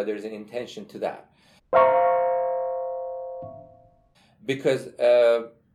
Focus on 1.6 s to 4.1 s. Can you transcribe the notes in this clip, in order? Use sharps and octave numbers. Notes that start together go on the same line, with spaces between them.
C5 E5 F5 A#5 C#6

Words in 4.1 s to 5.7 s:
because uh,